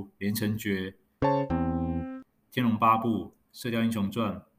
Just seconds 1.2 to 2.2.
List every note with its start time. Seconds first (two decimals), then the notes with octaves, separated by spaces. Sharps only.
1.22 C#3 C5 C#5 A5
1.50 E2 C4